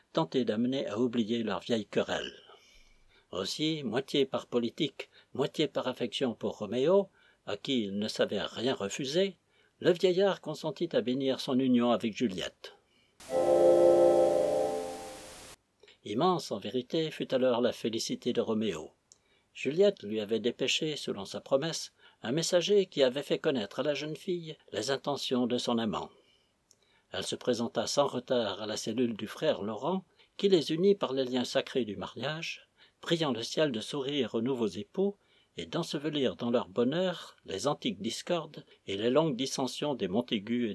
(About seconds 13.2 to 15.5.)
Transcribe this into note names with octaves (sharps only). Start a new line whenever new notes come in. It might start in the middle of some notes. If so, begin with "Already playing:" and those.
F2 G#2 D3 F3 C4 E5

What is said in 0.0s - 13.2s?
tenté d'amener à oublier leur vieille querelle. Aussi, moitié par politique, moitié par affection pour Roméo, à qui il ne savait rien refuser, le vieillard consentit à bénir son union avec Juliette.